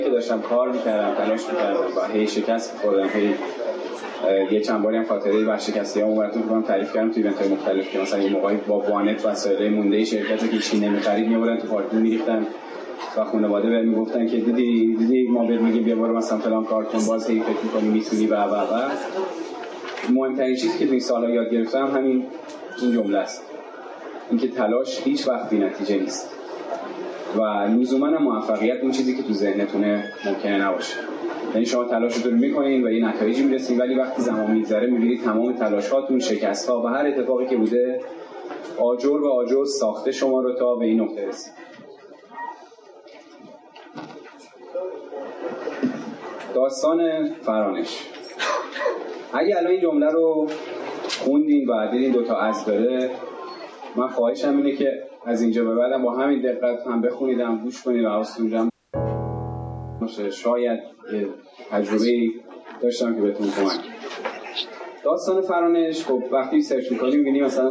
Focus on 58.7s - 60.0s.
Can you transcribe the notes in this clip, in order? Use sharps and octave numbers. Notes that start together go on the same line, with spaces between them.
E1 E2 B2 A3 C#5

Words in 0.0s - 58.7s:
که داشتم کار می‌کردم تلاش می‌کردم و هی شکست خوردم هی یه چند باری هم خاطره ورشکستی ها براتون کنم تعریف کردم توی ایونت مختلف که مثلا یه موقعی با وانت وسایل مونده شرکت که چی نمی‌خرید میبردن تو پارکینگ میریختن و خانواده بهم می‌گفتن که دیدی دیدی ما بهت میگیم بیا برو مثلا فلان کار کن باز هی فکر می‌کنی می‌تونی و و و. مهمترین چیزی که تو این سالها یاد گرفتم همین این جمله است. اینکه تلاش هیچ وقت نتیجه نیست. و لزوما موفقیت اون چیزی که تو ذهنتونه ممکنه نباشه. یعنی شما تلاشتون می‌کنین و یه نتایجی می‌رسین ولی وقتی زمان میگذره می‌بینید تمام تلاش هاتون شکست ها و هر اتفاقی که بوده آجر و آجر ساخته شما رو تا به این نقطه رسید. داستان فرانش. اگه الان این جمله رو خوندین و دیدین دوتا از داره من خواهشم اینه که از اینجا به بعدم با همین دقت هم بخونیدم گوش کنید و حواستون جمع